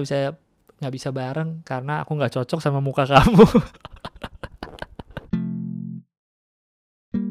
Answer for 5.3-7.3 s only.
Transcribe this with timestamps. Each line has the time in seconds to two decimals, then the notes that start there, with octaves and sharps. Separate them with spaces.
5.33 C3 F3 A3
7.14 G3 A#3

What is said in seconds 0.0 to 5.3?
bisa nggak bisa bareng karena aku nggak cocok sama muka kamu.